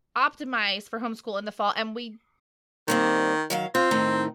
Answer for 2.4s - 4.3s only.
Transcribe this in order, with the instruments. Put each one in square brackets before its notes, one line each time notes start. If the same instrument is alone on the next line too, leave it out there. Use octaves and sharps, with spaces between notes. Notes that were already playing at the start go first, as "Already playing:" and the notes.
[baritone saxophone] D#3 [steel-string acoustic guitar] G3 A#3 C4
[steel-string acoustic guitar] D#3 F#3 F5
[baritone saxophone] C4 [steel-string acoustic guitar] F4
[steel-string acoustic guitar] A2 D#3 D#4